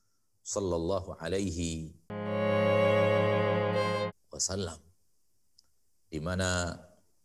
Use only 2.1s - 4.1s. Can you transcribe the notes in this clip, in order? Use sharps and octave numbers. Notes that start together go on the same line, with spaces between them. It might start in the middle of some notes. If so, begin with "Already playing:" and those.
Already playing: G#2 F3 G#3
C#5
C5